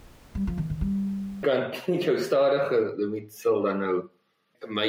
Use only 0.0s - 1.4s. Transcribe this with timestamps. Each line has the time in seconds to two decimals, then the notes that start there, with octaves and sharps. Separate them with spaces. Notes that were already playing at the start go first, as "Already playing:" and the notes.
0.35 G3
0.47 F3
0.58 D#3
0.70 D#3
0.81 G3